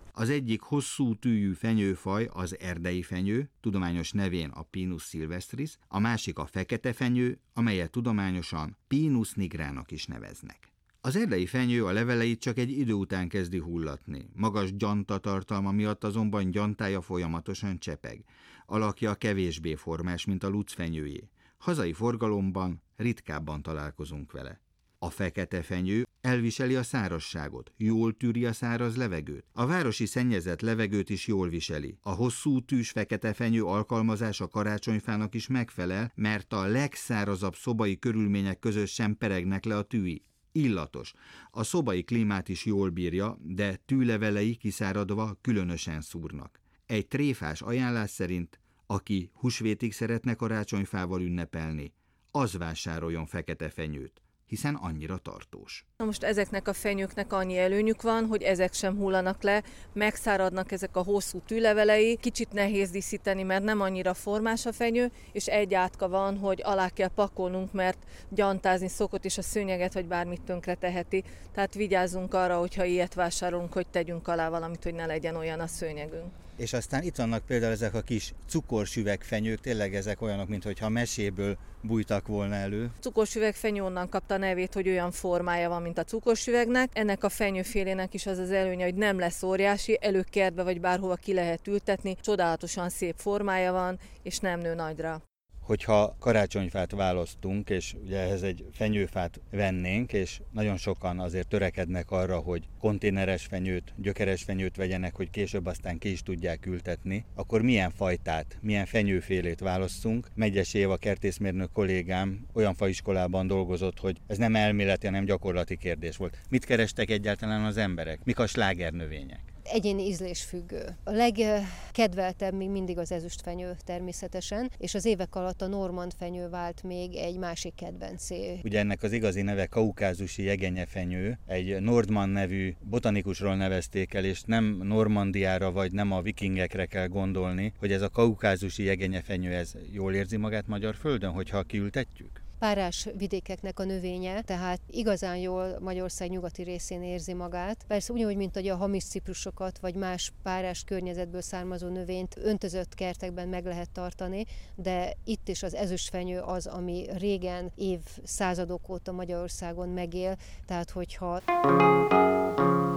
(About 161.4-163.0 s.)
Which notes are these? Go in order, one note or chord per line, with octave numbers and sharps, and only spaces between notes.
F4
C#3 F3
G#4
F#2 G#4
C#3 F3